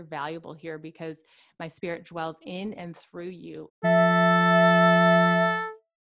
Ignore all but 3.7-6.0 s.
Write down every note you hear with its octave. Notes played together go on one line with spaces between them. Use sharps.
F3 A4 E5